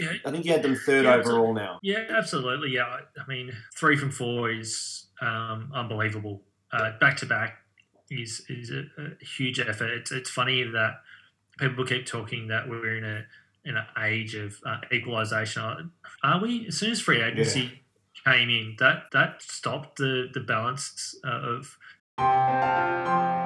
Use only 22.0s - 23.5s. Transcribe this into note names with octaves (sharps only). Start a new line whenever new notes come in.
C3 G5 C6
C4
F5 A5
F4
F3 G5 C6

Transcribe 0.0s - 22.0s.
Yeah. I think you had them third Yeah, overall now. Yeah, absolutely. Yeah, I, mean, three from four is um, unbelievable. Back to back is is a, a huge effort. It's, it's funny that people keep talking that we're in a an age of uh, equalisation. Are we? As soon as free agency came in, that that stopped the the balance uh, of